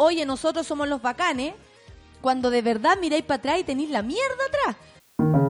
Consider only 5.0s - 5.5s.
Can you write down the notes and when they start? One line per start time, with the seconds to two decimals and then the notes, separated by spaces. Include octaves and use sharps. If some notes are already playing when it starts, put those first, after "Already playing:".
5.19 D#3
5.34 C#3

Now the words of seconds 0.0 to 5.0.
oye, nosotros somos los bacanes, cuando de verdad miráis para atrás y tenéis la mierda atrás.